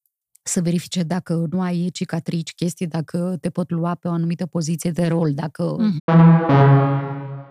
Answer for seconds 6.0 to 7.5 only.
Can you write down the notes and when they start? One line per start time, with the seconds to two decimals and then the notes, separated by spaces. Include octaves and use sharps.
6.08 E3
6.49 C#3